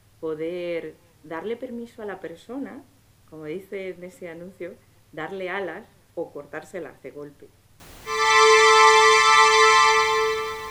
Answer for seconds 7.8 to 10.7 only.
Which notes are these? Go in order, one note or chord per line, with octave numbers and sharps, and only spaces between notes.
A4 C6 D6 B6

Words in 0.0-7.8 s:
poder darle permiso a la persona, como dice en ese anuncio, darle alas o cortárselas de golpe